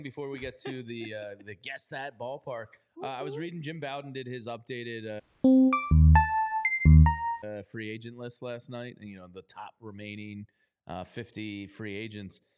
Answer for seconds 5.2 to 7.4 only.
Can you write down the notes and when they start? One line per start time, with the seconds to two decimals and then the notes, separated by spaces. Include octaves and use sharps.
5.44 C4
5.73 D6
5.91 D#2
6.15 A5
6.65 C7
6.85 D#2
7.06 A#5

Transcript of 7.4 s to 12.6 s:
uh, free agent list last night, and you know the top remaining uh, 50 free agents,